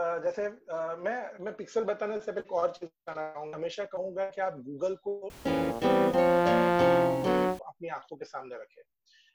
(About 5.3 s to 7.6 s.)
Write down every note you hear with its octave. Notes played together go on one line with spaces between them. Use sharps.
F2 A#2 E3 C#4
E3 G3 B3 C4
F3 C4 C#5
A#3 C#5 D5
C3 C#4 E4
D3 F#3 B3